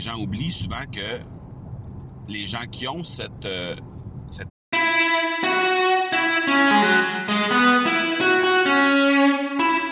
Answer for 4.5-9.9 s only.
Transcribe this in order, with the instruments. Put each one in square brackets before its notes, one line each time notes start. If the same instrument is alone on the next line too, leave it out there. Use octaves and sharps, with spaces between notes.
[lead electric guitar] E4
F#4
E4
C#4
G#3
F#3
G#3
B3
E4
F#4
F#4
C#4
E4